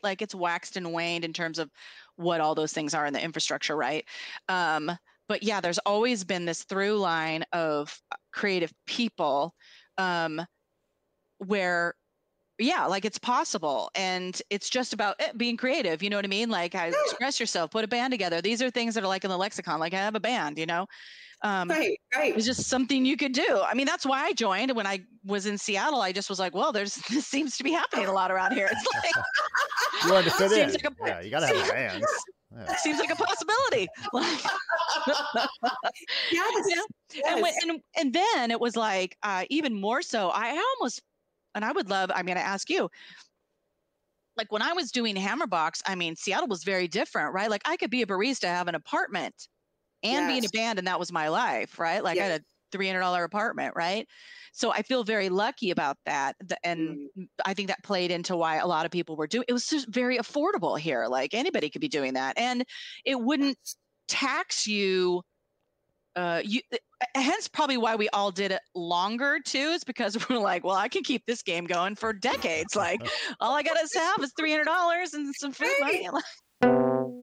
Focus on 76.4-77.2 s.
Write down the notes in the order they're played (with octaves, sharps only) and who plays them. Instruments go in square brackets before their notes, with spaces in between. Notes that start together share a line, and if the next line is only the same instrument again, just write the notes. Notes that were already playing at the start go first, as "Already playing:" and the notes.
[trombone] C3 [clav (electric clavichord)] B3